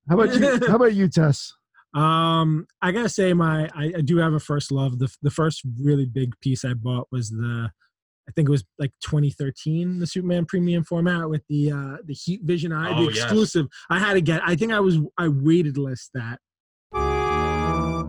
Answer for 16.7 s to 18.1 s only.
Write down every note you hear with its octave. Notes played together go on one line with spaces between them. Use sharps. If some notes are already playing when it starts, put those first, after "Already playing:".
C#2 F#4 G#4 D6
D#2
E3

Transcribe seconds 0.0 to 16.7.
How about you? How about you, Tess? Um, I gotta say, my I, I do have a first love. The the first really big piece I bought was the, I think it was like 2013, the Superman premium format with the uh the Heat Vision Eye, Oh, the yes. exclusive. I had to get. I think I was I waited list that,